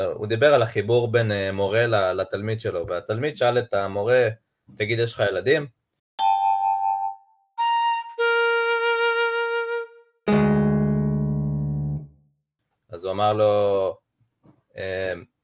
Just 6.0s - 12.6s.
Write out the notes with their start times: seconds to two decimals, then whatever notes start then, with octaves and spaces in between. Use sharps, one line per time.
6.19 G5 A5
7.58 A#5
8.18 A#4
10.28 D2 G#3